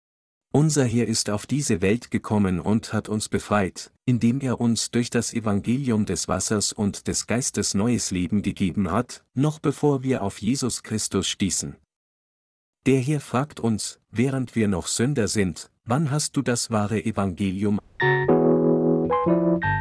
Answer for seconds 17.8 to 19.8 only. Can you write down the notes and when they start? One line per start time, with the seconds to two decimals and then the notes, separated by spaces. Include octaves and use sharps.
18.00 C#3 F#4 A#5 A6 A#6
18.28 E3 B3 E4 F#4 G#4 C#5
19.10 B4 G#5 C6
19.26 F3 E4 D5
19.62 G1 A5 G6 A#6